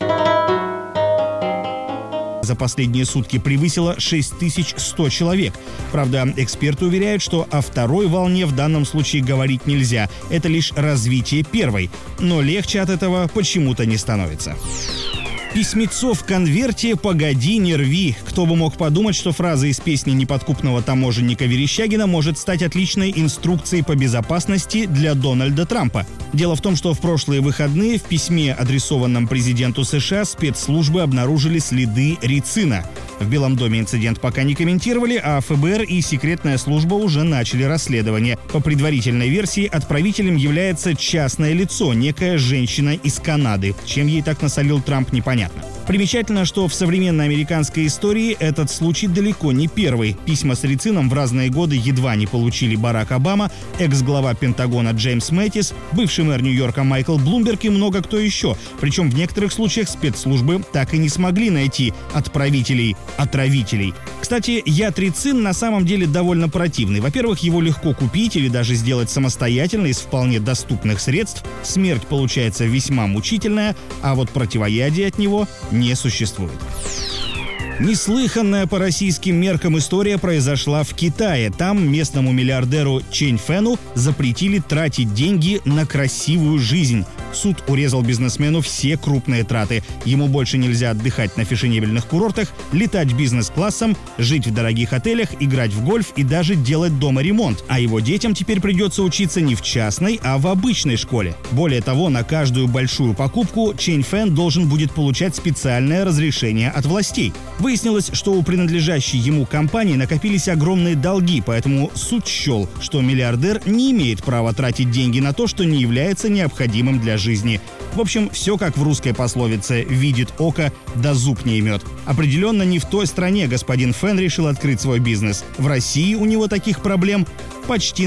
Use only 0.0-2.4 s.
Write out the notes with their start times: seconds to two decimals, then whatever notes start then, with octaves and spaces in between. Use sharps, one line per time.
0.01 G#2 F#4
0.09 E4
0.18 D#4
0.25 E4
0.47 F#3 F#4
0.95 G#2 D#4
1.18 C#4
1.41 F#3 C4
1.64 C4
1.88 A2 C#4
2.12 D#4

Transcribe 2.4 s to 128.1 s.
за последние сутки превысило 6 6100 человек. Правда, эксперты уверяют, что о второй волне в данном случае говорить нельзя. Это лишь развитие первой. Но легче от этого почему-то не становится. Письмецо в конверте «Погоди, не рви». Кто бы мог подумать, что фраза из песни неподкупного таможенника Верещагина может стать отличной инструкцией по безопасности для Дональда Трампа. Дело в том, что в прошлые выходные в письме, адресованном президенту США, спецслужбы обнаружили следы рицина. В Белом доме инцидент пока не комментировали, а ФБР и секретная служба уже начали расследование. По предварительной версии, отправителем является частное лицо, некая женщина из Канады. Чем ей так насолил Трамп, непонятно понятно. Примечательно, что в современной американской истории этот случай далеко не первый. Письма с рицином в разные годы едва не получили Барак Обама, экс-глава Пентагона Джеймс Мэттис, бывший мэр Нью-Йорка Майкл Блумберг и много кто еще. Причем в некоторых случаях спецслужбы так и не смогли найти отправителей, отравителей. Кстати, яд рицин на самом деле довольно противный. Во-первых, его легко купить или даже сделать самостоятельно из вполне доступных средств. Смерть получается весьма мучительная, а вот противоядие от него не существует. Неслыханная по российским меркам история произошла в Китае. Там местному миллиардеру Чэнь Фэну запретили тратить деньги на красивую жизнь. Суд урезал бизнесмену все крупные траты. Ему больше нельзя отдыхать на фешенебельных курортах, летать бизнес-классом, жить в дорогих отелях, играть в гольф и даже делать дома ремонт. А его детям теперь придется учиться не в частной, а в обычной школе. Более того, на каждую большую покупку Чейн Фэн должен будет получать специальное разрешение от властей. Выяснилось, что у принадлежащей ему компании накопились огромные долги, поэтому суд счел, что миллиардер не имеет права тратить деньги на то, что не является необходимым для жизни. В общем, все как в русской пословице «видит око, да зуб не имет». Определенно не в той стране господин Фен решил открыть свой бизнес. В России у него таких проблем почти